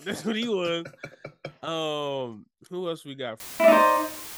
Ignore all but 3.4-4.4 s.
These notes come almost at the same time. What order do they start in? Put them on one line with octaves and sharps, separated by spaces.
E4 D5 D#4 C5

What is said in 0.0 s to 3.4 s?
That's what he was. Um, who else we got?